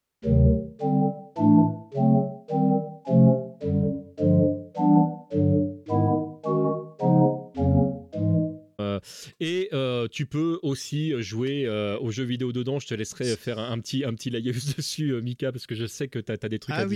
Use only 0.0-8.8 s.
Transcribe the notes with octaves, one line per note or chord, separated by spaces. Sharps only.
D2 C3 D#3 F#3
D3 G3 C4
A2 E3 A3 D4
C#3 F#3 A3 C4
D#3 G3 C4
C3 F3 A3 C#4
F#2 D3 G3
G2 D3 F3 G#3
E3 G3 B3 D4
G2 D3 F#3
G#2 D#3 G#3 B3 E4
D#3 G#3 C#4 F#4
C#3 F3 G#3 B3 D#4
F2 C#3 F#3 A#3 C#4
G#2 E3 G#3